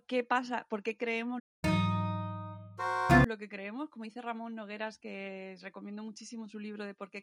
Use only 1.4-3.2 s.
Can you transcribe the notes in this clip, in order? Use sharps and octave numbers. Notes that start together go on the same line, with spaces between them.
G#2 E3 F#3 D#4
F#4 A#4 C5
C2 A2 C#3 F3 B3 C4 F4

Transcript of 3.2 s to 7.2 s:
lo que creemos, como dice Ramón Nogueras, que recomiendo muchísimo su libro de por qué